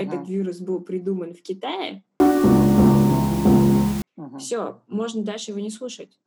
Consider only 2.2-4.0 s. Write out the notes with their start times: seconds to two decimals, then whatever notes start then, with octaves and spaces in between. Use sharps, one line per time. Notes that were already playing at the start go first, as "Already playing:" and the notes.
Already playing: D4 F#4
2.44 C#2
2.78 C#2
3.10 E3
3.45 C#2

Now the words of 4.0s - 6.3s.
uh-huh. все, можно дальше его не слушать.